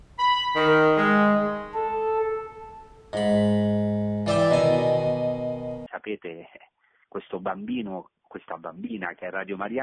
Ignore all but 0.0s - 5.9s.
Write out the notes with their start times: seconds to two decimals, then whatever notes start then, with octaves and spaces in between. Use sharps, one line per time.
0.19 B5
0.54 D#3
0.97 G#3
1.74 A4
3.13 G#2 B5
4.26 E3 D5 E5 G5
4.51 B2 D#3 G#5